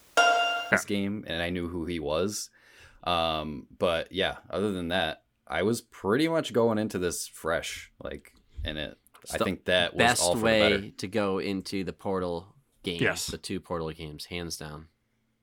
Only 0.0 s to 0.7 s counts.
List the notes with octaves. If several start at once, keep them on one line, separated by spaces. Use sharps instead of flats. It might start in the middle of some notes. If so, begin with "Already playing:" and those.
F5